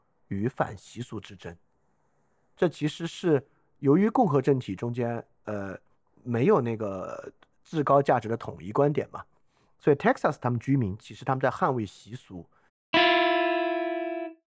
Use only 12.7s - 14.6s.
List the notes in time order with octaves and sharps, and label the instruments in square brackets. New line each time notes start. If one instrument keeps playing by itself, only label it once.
[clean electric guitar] E4 F4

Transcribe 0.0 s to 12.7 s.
与反习俗之争，这其实是由于共和政体中间呃没有那个至高价值的统一观点嘛，所以 Texas 他们居民其实他们在捍卫习俗，